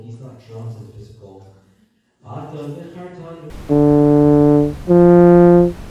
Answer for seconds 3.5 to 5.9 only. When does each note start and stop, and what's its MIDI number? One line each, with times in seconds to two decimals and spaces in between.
3.70 4.68 50
4.89 5.65 53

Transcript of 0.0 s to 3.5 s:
He's not drawn to the physical.